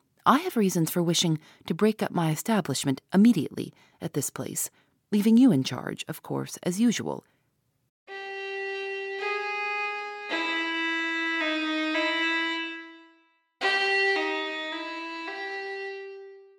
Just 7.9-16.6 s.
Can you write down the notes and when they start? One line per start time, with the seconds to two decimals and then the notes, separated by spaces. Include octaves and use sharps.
8.09 G4
9.19 G#4
10.29 E4
11.41 D#4
11.95 E4
13.61 G4
14.16 D#4
14.72 E4
15.27 G4